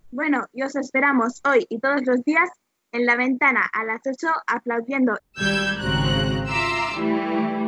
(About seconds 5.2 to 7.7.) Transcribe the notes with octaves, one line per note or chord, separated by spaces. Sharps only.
G#1 G3 E6 G6 G#6
G#1 C#3 C4 F#4 A#5 F#6
F4 E5 A#5 C6 D6 E6
E3 G3 A3